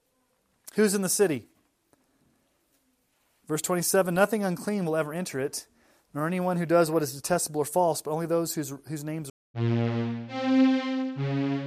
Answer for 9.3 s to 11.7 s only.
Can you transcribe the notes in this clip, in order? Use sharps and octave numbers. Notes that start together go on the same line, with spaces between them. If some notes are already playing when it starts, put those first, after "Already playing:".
A#2
C4
C#3